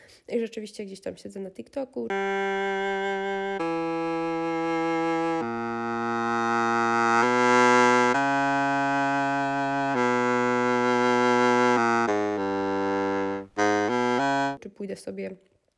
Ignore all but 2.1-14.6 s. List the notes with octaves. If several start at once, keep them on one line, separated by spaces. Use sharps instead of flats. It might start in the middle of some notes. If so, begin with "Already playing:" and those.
Already playing: G3
E3
A#2
B2
C#3
B2
A#2
G#2
G2
G#2
B2
C#3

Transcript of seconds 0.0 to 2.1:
I rzeczywiście gdzieś tam siedzę na TikToku,